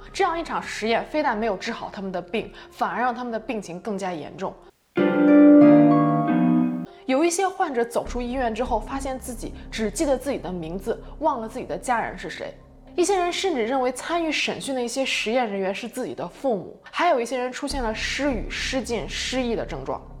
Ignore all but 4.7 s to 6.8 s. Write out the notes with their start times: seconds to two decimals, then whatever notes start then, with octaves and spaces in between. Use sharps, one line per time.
4.97 G3 D4 F4 B4 C5
5.28 D5
5.61 D#3 A#3 B4 F5 D#6
5.91 C#6
6.28 F3 B3 D#4